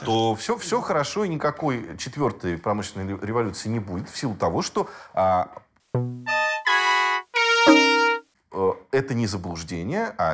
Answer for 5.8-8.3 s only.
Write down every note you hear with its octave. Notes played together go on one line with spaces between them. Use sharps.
B2
D#5 A5
F#4 G#4 B5 G#6
A#4 C#7
C#4 D#4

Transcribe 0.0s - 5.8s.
Да, то все, все хорошо, и никакой четвертой промышленной революции не будет в силу того, что а,